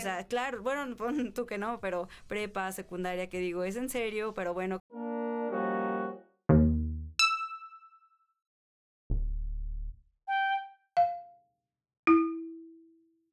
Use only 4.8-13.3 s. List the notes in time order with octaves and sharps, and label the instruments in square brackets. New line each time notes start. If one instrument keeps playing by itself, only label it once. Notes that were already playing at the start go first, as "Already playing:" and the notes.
[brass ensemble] A#3 D4 A#4
F3 G3 A#3 C#4 D#4 F#4
[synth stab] D#2
E6
[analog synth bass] D1
[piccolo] G5
[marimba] F5
E4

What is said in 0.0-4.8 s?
sea, claro, bueno, pon tú que no, pero prepa, secundaria, que digo, es en serio, pero bueno,